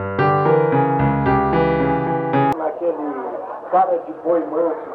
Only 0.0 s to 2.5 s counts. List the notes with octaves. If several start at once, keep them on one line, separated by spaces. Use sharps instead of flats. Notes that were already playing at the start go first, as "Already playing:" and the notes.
Already playing: G2
D3 G4
E3 A#4
C#3
C#2
C#2 G4
E3
C#3
E3
C#3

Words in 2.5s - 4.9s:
naquele cara de boi manso